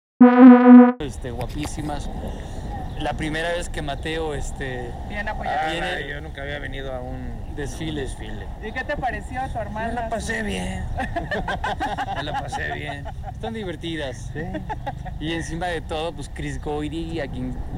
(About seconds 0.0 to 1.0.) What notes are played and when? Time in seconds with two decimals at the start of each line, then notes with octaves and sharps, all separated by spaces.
0.21 B3
0.42 C4
0.47 B3